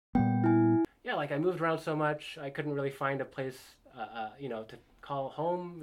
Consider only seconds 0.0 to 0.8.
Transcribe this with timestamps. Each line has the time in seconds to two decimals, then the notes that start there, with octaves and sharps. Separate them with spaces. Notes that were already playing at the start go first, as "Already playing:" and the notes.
0.15 A#2 G3 B3 G5
0.44 E4 G#5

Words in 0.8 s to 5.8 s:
yeah, like I moved around so much, I couldn't really find a place, uh, uh, you know, to call home.